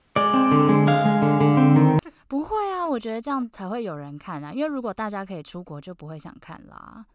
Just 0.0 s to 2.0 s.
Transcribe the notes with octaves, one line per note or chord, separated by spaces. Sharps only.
G#3 D5
C4
D3
G#3
G#3 F5
G#3
D3
D3
C4
D#3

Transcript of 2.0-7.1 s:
不会啊，我觉得这样才会有人看啊，因为如果大家可以出国，就不会想看啦。